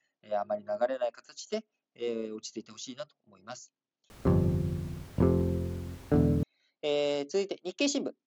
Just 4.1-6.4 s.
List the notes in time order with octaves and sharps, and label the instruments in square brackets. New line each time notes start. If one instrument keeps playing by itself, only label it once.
[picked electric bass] G1 F2 C3
F1 F2 C3
E1 E2 D3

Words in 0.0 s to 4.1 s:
えあまり流れない形で、えー、落ち着いてほしいなと思います。